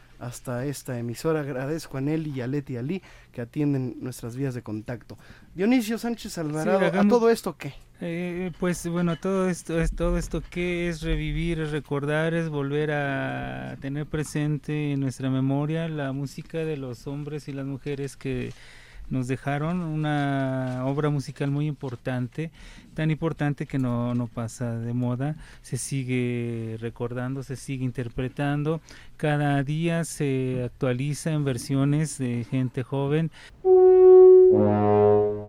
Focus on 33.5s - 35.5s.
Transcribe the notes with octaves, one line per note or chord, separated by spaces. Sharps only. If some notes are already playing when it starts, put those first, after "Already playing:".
F#4
G#2